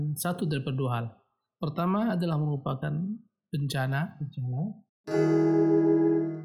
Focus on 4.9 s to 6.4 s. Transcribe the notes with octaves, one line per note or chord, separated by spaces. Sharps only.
D#3 F#3 G3 D#4 E4 G#4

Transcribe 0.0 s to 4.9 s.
satu dari dua hal. Pertama adalah merupakan bencana, bencana